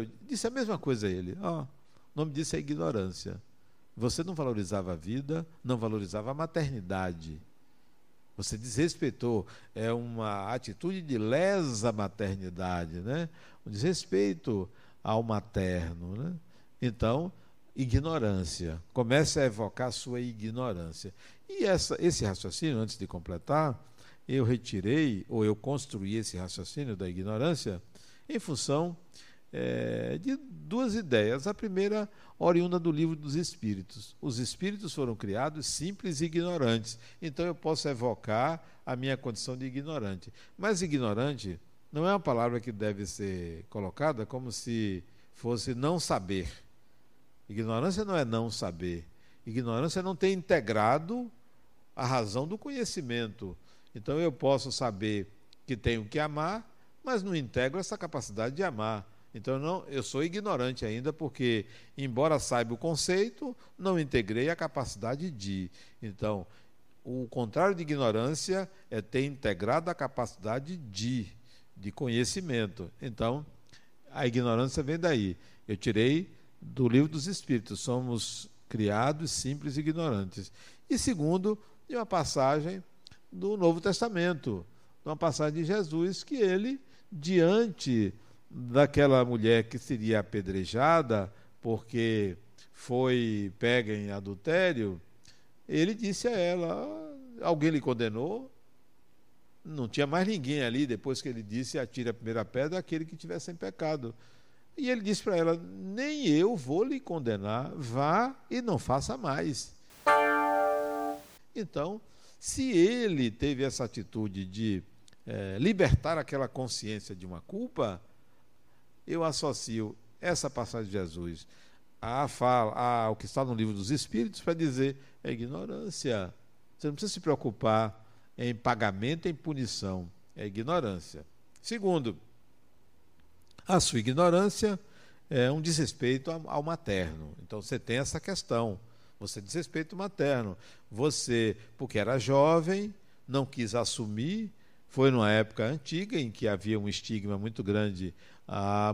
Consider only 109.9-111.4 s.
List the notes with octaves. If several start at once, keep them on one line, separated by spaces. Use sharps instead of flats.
D4 A4 D5 F5 G5